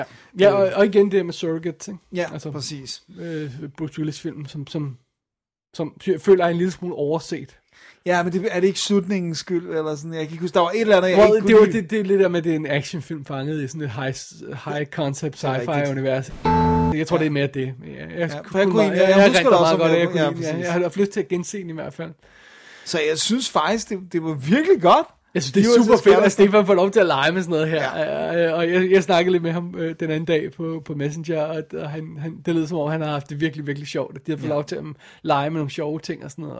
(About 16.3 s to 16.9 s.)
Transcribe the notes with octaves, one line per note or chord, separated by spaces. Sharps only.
E2 A4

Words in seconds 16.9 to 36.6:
Jeg tror, Ja. det er mere det. Jeg, jeg, jeg, for jeg kunne jeg, jeg, jeg jeg, jeg meget godt, jeg kunne ja, har haft lyst til at gense den i hvert fald. Så jeg synes faktisk, det, det var virkelig godt. Jeg synes, det er USS super fedt, at. Stefan får lov til at lege med sådan noget her. Ja. Og jeg, jeg snakkede lidt med ham øh, den anden dag på, på Messenger, og, og han, han, det lød som om, han har haft det virkelig, virkelig sjovt. At de har fået Ja. lov til at lege med nogle sjove ting og sådan noget.